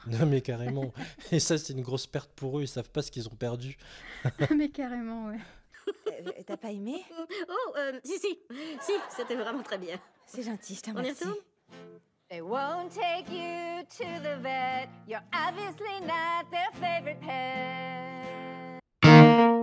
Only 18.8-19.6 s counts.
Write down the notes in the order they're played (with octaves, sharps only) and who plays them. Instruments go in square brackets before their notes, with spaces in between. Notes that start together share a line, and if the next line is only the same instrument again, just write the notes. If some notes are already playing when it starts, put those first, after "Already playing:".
[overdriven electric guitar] D#3 [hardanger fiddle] A#3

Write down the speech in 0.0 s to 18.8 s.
Non, mais carrément. Et ça, c'est une grosse perte pour eux. Ils savent pas ce qu'ils ont perdu. mais carrément, ouais. Euh, t'as pas aimé? Oh, euh, si, si. Si, c'était vraiment très bien. C'est gentil, je t'en On y retourne They won't take you to the vet. You're obviously not their favorite pet.